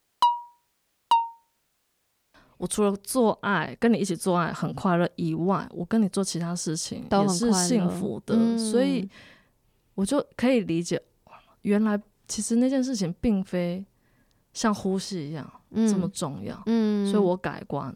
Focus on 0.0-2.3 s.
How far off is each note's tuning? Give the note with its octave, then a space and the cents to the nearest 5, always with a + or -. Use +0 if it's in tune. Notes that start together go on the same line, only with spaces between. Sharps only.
A#5 +45
A#5 -15